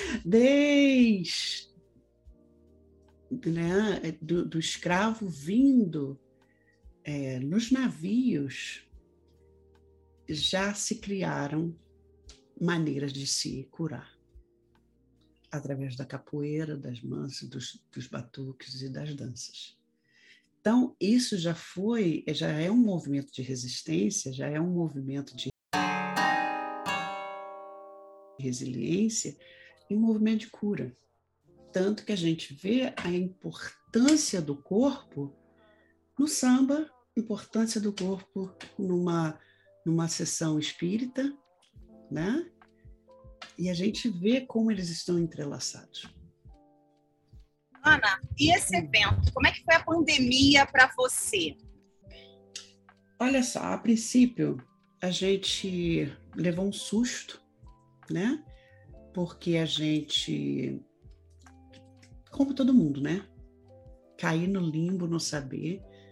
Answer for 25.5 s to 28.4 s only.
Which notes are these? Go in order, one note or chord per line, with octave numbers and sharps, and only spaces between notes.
D3 F#3 G#4 C5
G3 C4 D#4 G#4
G3 C#5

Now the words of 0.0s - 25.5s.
desde né? do, do escravo vindo é, nos navios, já se criaram maneiras de se curar através da capoeira, das mansas, dos, dos batuques e das danças. Então, isso já foi, já é um movimento de resistência, já é um movimento de